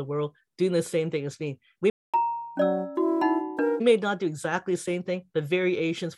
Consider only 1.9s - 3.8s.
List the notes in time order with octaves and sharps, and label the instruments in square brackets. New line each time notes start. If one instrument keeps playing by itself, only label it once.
[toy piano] A#5
[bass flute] F#3 [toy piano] C#4 D5 E6
[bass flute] E4 [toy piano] F#4
[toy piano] D#4 F#5 B5
[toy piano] D4 B4 [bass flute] A#4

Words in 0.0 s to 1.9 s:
the world doing the same thing as me. We